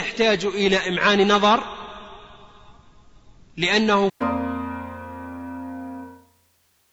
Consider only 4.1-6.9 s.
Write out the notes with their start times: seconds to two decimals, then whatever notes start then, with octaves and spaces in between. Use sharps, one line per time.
4.20 F2 A#3 A#4 D5 C6 D#6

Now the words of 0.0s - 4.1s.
يحتاج إلى إمعان نظر لأنه